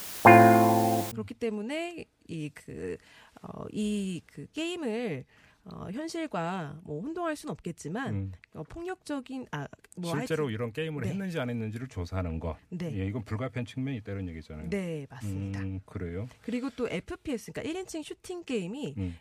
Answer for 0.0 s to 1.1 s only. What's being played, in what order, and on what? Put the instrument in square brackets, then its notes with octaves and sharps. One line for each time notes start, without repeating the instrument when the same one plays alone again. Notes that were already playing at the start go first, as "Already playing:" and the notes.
[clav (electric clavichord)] A2 C4 F4